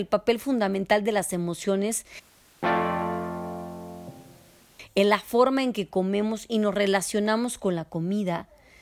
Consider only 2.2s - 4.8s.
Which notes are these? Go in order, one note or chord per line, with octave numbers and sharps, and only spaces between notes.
F2 A3 F4 D5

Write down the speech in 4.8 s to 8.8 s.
en la forma en que comemos y nos relacionamos con la comida